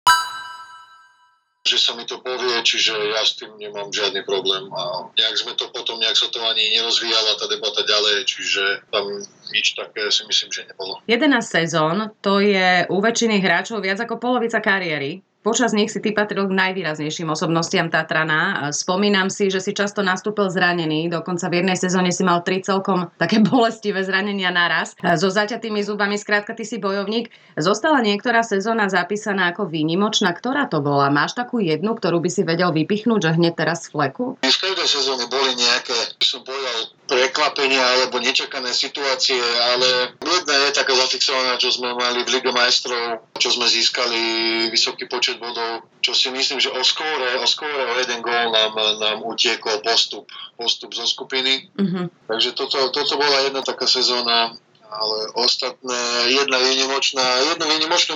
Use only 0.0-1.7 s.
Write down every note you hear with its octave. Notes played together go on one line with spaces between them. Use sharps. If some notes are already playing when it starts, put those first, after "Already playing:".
B5 E6 G6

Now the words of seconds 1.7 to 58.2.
že sa mi to povie, čiže ja s tým nemám žiadny problém. A nejak sme to potom, nejak sa to ani nerozvíjala tá debata ďalej, čiže tam nič také si myslím, že nebolo. 11 sezón, to je u väčšiny hráčov viac ako polovica kariéry Počas nich si ty patril k najvýraznejším osobnostiam Tatrana. Spomínam si, že si často nastúpil zranený, dokonca v jednej sezóne si mal tri celkom také bolestivé zranenia naraz. So zaťatými zubami, skrátka ty si bojovník. Zostala niektorá sezóna zapísaná ako výnimočná. Ktorá to bola? Máš takú jednu, ktorú by si vedel vypichnúť, že hneď teraz z fleku? V každej sezóne boli nejaké, som povedal, prekvapenia alebo nečakané situácie, ale jedna je taká zafixovaná, čo sme mali v Lige majstrov, čo sme získali vysoký počet bodov, čo si myslím, že o skóre, o skóre o jeden gól nám, nám utiekol postup, postup zo skupiny. Uh-huh. Takže toto, toto bola jedna taká sezóna, ale ostatné, jedna výnimočná, jednu výnimočnú